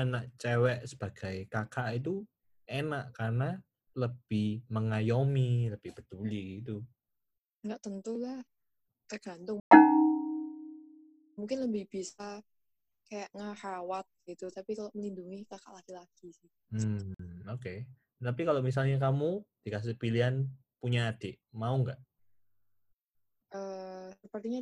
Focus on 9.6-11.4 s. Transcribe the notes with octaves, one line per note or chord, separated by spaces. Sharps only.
C#4 D#4 F#5 A#5